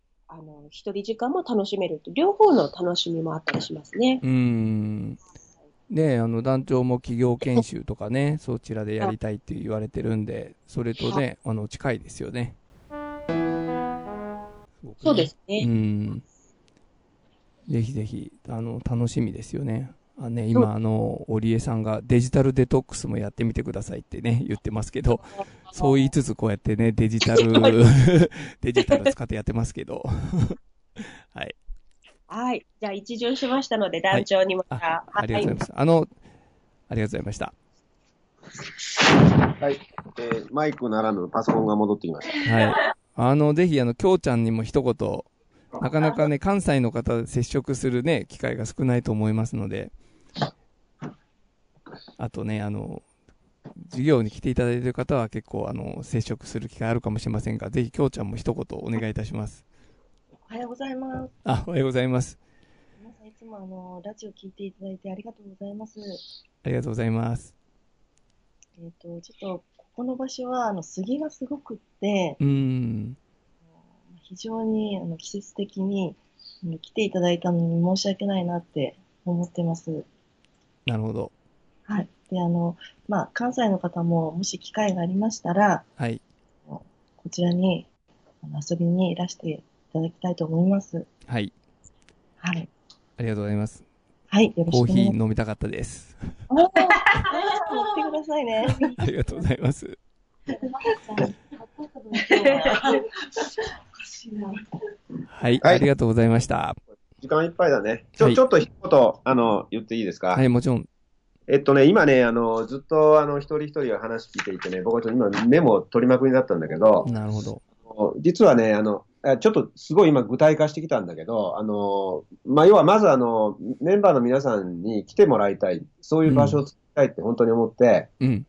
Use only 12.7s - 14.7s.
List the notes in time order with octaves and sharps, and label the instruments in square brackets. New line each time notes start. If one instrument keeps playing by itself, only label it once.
[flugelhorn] D4
[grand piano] E3 [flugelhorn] B3
[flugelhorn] B3
G#3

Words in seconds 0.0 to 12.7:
あの、一人時間も楽しめるって、両方の楽しみもあったりしますね。うーん。ねあの、団長も企業研修とかね、そちらでやりたいって言われてるんで、それとね、あの、近いですよね。